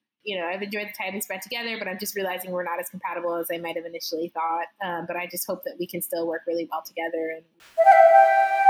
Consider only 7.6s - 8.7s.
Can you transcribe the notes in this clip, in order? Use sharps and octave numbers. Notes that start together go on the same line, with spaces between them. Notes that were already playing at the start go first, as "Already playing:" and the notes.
E5
G5
E5
G5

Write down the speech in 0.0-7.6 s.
you know, I've enjoyed the time we spent together, but I'm just realizing we're not as compatible as I might have initially thought. Um, but I just hope that we can still work really well together and I'm